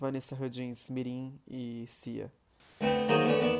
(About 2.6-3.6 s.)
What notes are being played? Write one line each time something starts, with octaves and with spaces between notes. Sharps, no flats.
D2 A3 B3 C4
D#3 F#3 A#3 G#4 C5 D#5
A3 B3 C#4 D4
D#2 B3 D5 E5